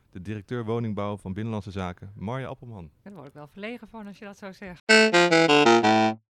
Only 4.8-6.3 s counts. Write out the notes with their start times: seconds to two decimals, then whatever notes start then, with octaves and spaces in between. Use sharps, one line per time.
4.89 A3
5.13 F3
5.31 E3
5.48 D3
5.65 A#2
5.83 A2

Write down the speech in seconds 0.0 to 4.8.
De directeur woningbouw van Binnenlandse Zaken, Marja Appelman. Daar word ik wel verlegen van als je dat zo zegt.